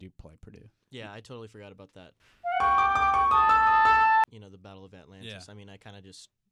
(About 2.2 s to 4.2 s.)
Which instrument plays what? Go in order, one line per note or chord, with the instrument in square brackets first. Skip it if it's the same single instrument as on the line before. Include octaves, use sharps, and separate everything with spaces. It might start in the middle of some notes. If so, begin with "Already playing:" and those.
[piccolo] F5
F#5
[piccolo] G5 [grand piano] C#6
[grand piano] D6
D6
C#6
[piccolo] A5 [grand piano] D#6
[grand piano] E6
D#6
E6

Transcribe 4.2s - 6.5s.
You know, the Battle of Atlantis. I mean, I kind of just